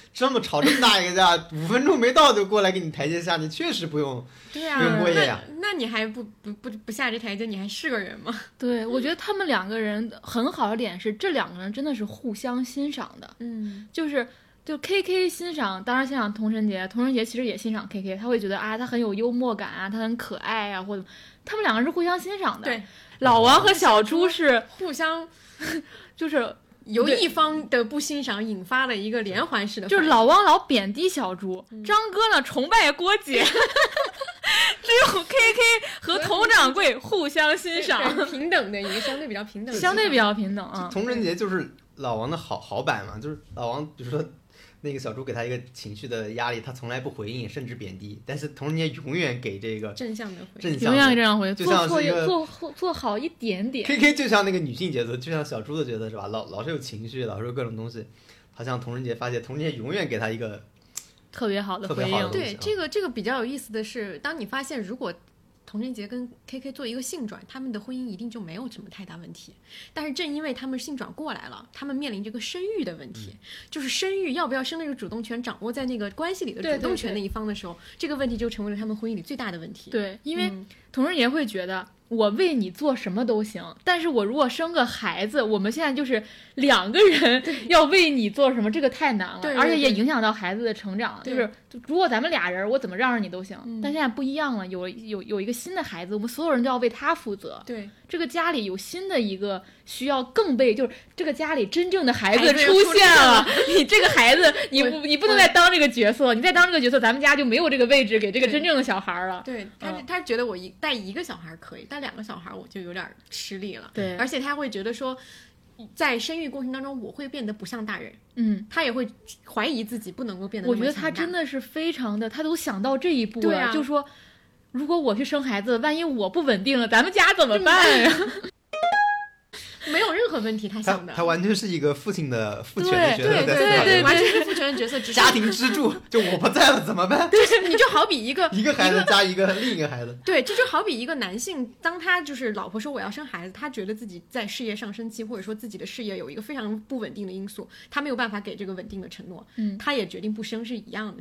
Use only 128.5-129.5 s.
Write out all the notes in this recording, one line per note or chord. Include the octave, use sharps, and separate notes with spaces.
D#5
F5
G#5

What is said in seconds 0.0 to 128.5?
这么吵这么大一个架， 五分钟没到就过来给你台阶下，你确实不用对不用啊，过夜呀、那那你还不不不不下这台阶，你还是个人吗？对，我觉得他们两个人很好的点是，这两个人真的是互相欣赏的，嗯，就是。就 K K 欣赏，当然欣赏童晨杰，童晨杰其实也欣赏 K K，他会觉得啊，他很有幽默感啊，他很可爱啊，或者 他们两个人是互相欣赏的。对，老王和小猪是互相就是由一方的不欣赏引发了一个连环式的，就是老汪老贬低小猪，张哥呢崇拜郭姐，只有 K K 和佟掌柜互相欣赏，平等的一个相对比较平等，相对比较平等啊。童贞杰就是老王的好好版嘛，就是老王，比如说那个小猪给他一个情绪的压力，他从来不回应，甚至贬低，但是童贞杰永远给这个正向的回应。正向永远这的。样回，就做错一像是一个做做做好一点点。K K 就像那个女性角色，就像小猪的角色是吧？老老是有情绪，老是有各种东西。好像童人杰发现，童人杰永远给他一个特别好的回应。对，这个这个比较有意思的是，当你发现如果 童贞杰跟 KK 做一个性转，他们的婚姻一定就没有什么太大问题。但是正因为他们性转过来了，他们面临这个生育的问题，就是生育要不要生那个主动权掌握在那个关系里的主动权那一方的时候，这个问题就成为了他们婚姻里最大的问题。对，因为同时也会觉得我为你做什么都行，但是我如果生个孩子，我们现在就是两个人要为你做什么，这个太难了，而且也影响到孩子的成长。就是如果咱们俩人，我怎么让着你都行，但现在不一样了，有有有一个新的孩子，我们所有人都要为他负责。对这个家里有新的一个需要更被，就是这个家里真正的孩子出出现现了了， 你这个孩子，你不你不能再当这个角色，你再当这个角色，咱们家就没有这个位置给这个真正的小孩了。对，他嗯他觉得我一带一个小孩可以，带两个小孩我就有点吃力了。对而且他会觉得说，在生育过程当中我会变得不像大人，嗯，他也会怀疑自己不能够变得我觉得。他真的是非常的，他都想到这一步了，就说。如果我去生孩子，万一我不稳定了，咱们家怎么办呀？